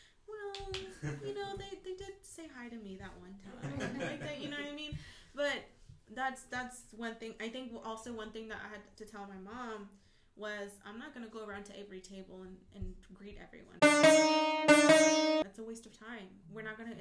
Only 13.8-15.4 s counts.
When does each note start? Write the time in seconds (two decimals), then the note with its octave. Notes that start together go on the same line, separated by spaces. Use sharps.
13.82 D4
14.03 D#4
14.68 D4
14.89 D#4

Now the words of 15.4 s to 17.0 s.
That's a waste of time. We're not gonna mm-hmm.